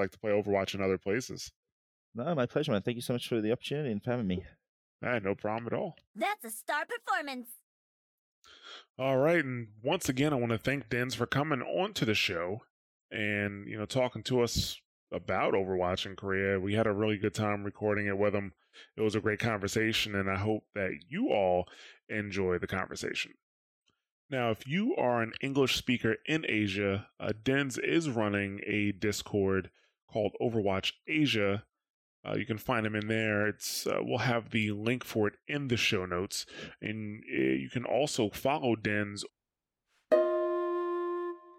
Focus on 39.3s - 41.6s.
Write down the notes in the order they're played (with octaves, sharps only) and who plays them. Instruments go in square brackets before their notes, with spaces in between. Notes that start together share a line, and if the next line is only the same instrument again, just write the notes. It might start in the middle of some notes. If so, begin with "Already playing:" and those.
[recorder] F4 [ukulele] D#5